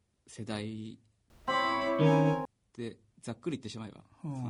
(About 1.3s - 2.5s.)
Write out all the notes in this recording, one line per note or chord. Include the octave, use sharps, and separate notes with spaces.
C4 E4 C#5 B5 D6
D#3 C#4 A#4 G#5